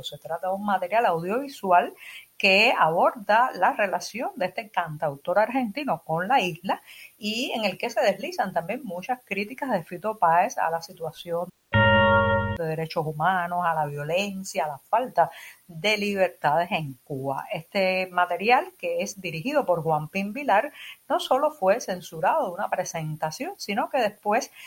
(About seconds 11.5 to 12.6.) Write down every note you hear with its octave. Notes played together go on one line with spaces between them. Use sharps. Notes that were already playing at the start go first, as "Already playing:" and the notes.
F#1 A2 G#3 A#4 C#5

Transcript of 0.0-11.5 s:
Se trata de un material audiovisual que aborda la relación de este cantautor argentino con la isla y en el que se deslizan también muchas críticas de Fito Páez a la situación